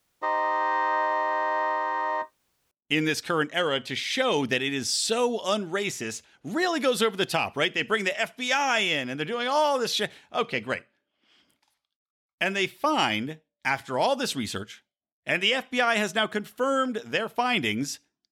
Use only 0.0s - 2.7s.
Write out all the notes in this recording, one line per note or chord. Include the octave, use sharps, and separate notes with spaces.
D#4 G4 C5 D#5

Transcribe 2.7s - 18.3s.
in this current era to show that it is so unracist, really goes over the top, right? They bring the FBI in and they're doing all this shit. Okay, great. And they find, after all this research, and the FBI has now confirmed their findings,